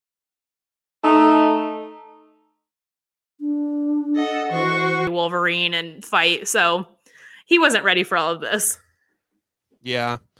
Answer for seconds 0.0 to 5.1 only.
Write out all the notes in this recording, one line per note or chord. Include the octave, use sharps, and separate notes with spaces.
A3 D#4
D4
A4 D#5 F#5
E3 F#4 C5 C#6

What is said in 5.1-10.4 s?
Wolverine and fight, so he wasn't ready for all of this. Yeah,